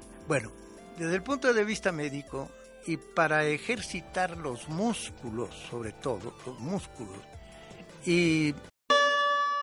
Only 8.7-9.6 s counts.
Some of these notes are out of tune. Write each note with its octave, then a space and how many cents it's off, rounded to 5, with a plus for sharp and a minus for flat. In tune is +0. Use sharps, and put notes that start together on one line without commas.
D5 -35